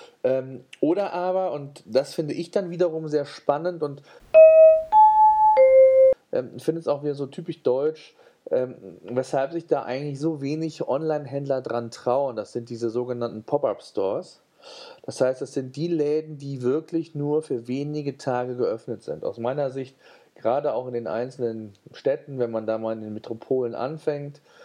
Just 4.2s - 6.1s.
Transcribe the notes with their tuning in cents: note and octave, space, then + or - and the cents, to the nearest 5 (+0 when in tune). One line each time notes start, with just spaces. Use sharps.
D#5 +45
A5 -35
C5 +10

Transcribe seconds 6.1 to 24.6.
ähm, finde es auch wieder so typisch deutsch, weshalb sich da eigentlich so wenig Online-Händler dran trauen, das sind diese sogenannten Pop-up-Stores. Das heißt, das sind die Läden, die wirklich nur für wenige Tage geöffnet sind. Aus meiner Sicht, gerade auch in den einzelnen Städten, wenn man da mal in den Metropolen anfängt,